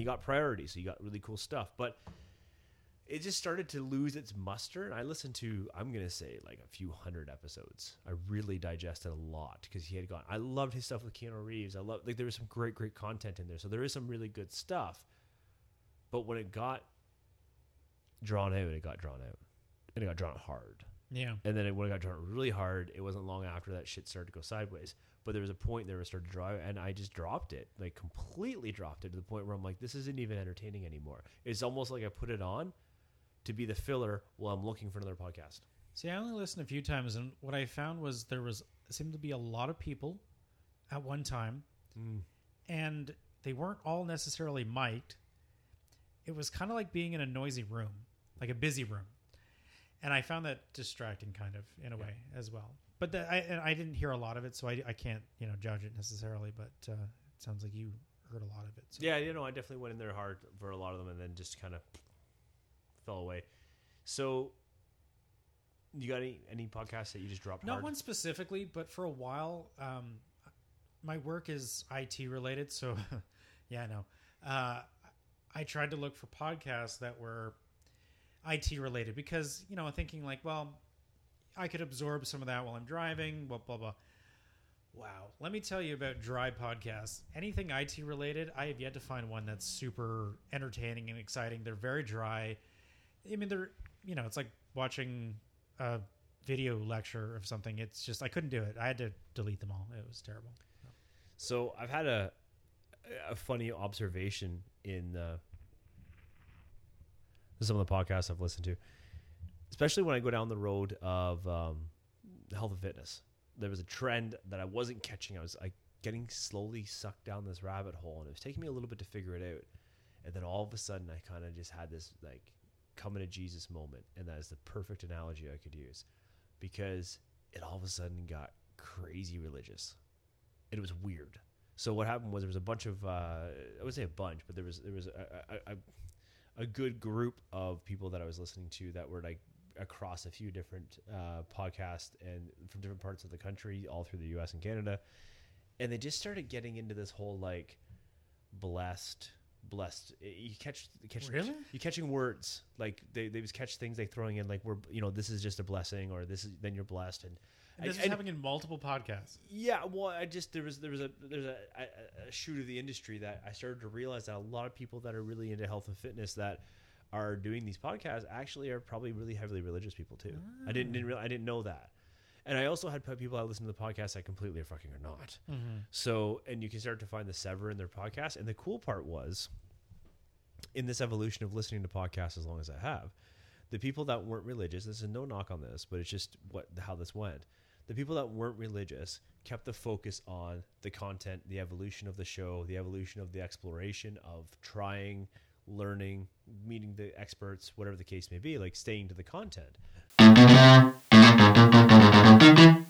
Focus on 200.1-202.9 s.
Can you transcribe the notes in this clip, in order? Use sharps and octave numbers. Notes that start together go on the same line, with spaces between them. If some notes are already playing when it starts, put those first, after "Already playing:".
A2
B2
B2
C3
A2
A#2
G#2
A#2
A#2
A2
G#2
G#2
A2
D#3
E3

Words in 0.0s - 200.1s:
he got priority, so he got really cool stuff. But it just started to lose its muster. And I listened to, I'm to say, like a few hundred episodes. I really digested a lot because he had gone. I loved his stuff with Keanu Reeves. I love, like, there was some great, great content in there. So there is some really good stuff. But when it got drawn out, it got drawn out. And it got drawn out hard. Yeah. And then it, when it got drawn really hard, it wasn't long after that shit started to go sideways. But there was a point there where it started to draw, out, and I just dropped it, like completely dropped it to the point where I'm like, this isn't even entertaining anymore. It's almost like I put it on to be the filler while I'm looking for another podcast. See, I only listened a few times, and what I found was there was seemed to be a lot of people at one time, mm. and they weren't all necessarily mic'd. It was kind of like being in a noisy room, like a busy room, and I found that distracting, kind of in a way as well. But the, I and I didn't hear a lot of it, so I, I can't you know judge it necessarily. But uh, it sounds like you heard a lot of it. So. Yeah, you know, I definitely went in there hard for a lot of them, and then just kind of fell away. So, you got any any podcasts that you just dropped? Not hard? one specifically, but for a while, um, my work is IT related. So, yeah, no. Uh, I tried to look for podcasts that were IT related because, you know, thinking like, well, I could absorb some of that while I'm driving, blah, blah, blah. Wow. Let me tell you about dry podcasts. Anything IT related, I have yet to find one that's super entertaining and exciting. They're very dry. I mean, they're, you know, it's like watching a video lecture of something. It's just, I couldn't do it. I had to delete them all. It was terrible. So I've had a a funny observation in uh, some of the podcasts I've listened to, especially when I go down the road of um, health and fitness. There was a trend that I wasn't catching. I was like getting slowly sucked down this rabbit hole, and it was taking me a little bit to figure it out. And then all of a sudden, I kind of just had this like coming to Jesus moment, and that is the perfect analogy I could use because it all of a sudden got crazy religious it was weird. So what happened was there was a bunch of uh, I would say a bunch, but there was there was a, a, a, good group of people that I was listening to that were like across a few different uh, podcasts and from different parts of the country, all through the U.S. and Canada, and they just started getting into this whole like blessed blessed you catch catch Really? you catching words like they they just catch things they throwing in like we're you know this is just a blessing or this is then you're blessed and And this I- is happening in multiple podcasts. yeah, well, I just there was there was a there's a, a, a shoot of the industry that I started to realize that a lot of people that are really into health and fitness that are doing these podcasts actually are probably really heavily religious people too. I didn't didn't real I didn't know that, and I also had people that listen to the podcast that completely are fucking are not. Mm-hmm. So and you can start to find the sever in their podcast. And the cool part was in this evolution of listening to podcasts as long as I have, the people that weren't religious, this is no knock on this, but it's just what how this went. The people that weren't religious kept the focus on the content, the evolution of the show, the evolution of the exploration of trying, learning, meeting the experts, whatever the case may be, like staying to the content.